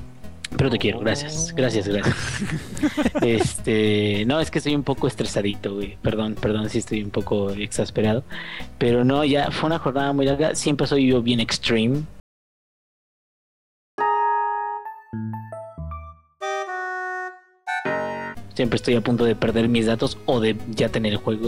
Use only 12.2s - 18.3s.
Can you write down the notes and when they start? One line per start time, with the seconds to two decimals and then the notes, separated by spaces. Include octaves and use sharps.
13.98 G#4 A#5
14.85 A5
15.13 A2
15.33 A5
15.52 E5
15.78 D#2
15.91 D6
16.42 G4 D#5 D6
16.67 F#4
17.67 F#5 G5 A5
17.85 F#1 A#5